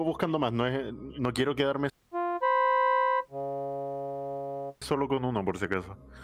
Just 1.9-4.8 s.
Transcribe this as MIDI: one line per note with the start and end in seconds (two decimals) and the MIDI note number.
2.14 2.37 65
2.42 3.19 72
2.42 3.19 83
3.31 4.69 49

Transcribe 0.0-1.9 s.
buscando más, no, es, no quiero quedarme